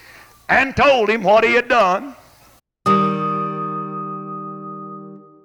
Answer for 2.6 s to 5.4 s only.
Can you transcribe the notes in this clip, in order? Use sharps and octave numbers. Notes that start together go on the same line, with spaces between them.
D#3 G3 D#6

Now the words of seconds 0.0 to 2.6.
and told him what he had done.